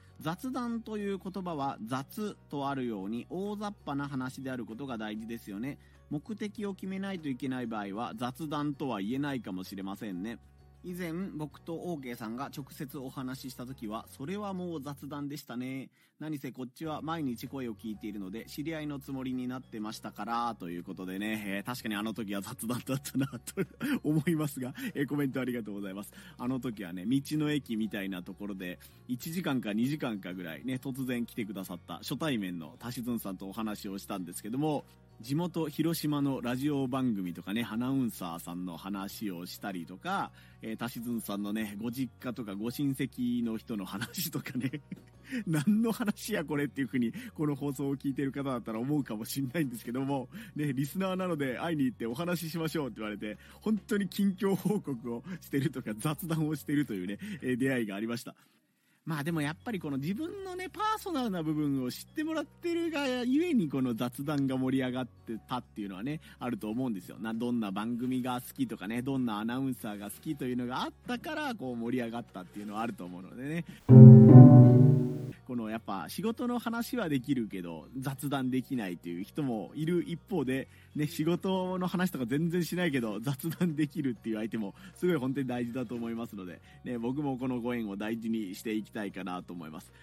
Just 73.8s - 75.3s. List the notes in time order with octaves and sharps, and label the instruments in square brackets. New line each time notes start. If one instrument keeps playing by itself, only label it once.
[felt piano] A2 C3
B2 D3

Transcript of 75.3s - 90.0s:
このやっぱ仕事の話はできるけど、雑談できないっていう人もいる一方で、ね、仕事の話とか全然しないけど、雑談できるっていう相手も、すごい本当に大事だと思いますので、ね、僕もこのご縁を大事にしていきたいかなと思います。